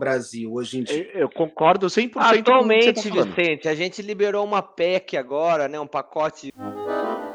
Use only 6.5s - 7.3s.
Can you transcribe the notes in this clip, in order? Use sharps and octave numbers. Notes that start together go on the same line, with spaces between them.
G#2 C4
G#4
C4 D#4 E4 G#4 B4 D5
A3 A#3 C4 F4 G4 B4
D4